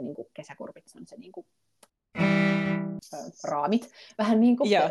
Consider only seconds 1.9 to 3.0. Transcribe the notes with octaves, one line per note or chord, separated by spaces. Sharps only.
E3 G3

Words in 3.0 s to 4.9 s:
raamit, vähän niin kuin yeah.